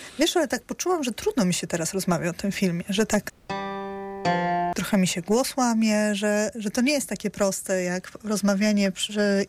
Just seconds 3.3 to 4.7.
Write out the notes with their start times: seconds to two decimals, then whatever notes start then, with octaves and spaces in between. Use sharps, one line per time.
3.50 G3
4.25 F3